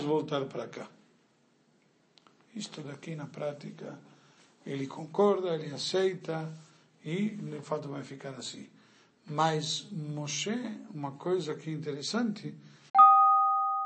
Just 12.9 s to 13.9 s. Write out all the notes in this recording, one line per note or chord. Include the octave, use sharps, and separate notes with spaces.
G5 D#6